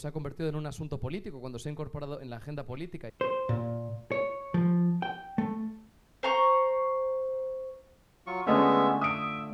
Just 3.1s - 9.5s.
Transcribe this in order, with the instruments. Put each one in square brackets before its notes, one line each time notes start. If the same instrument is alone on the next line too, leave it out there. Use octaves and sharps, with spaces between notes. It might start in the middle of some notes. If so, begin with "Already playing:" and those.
[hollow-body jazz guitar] C5
A#2
C#5
F3
G5
A3
[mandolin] C5 A#5 C#6
[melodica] F#3 F4 C#6
[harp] D3 A3 F4 [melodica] G#3 B3 E5 [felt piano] C#4 D#5
[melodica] E5 [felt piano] D#6 D7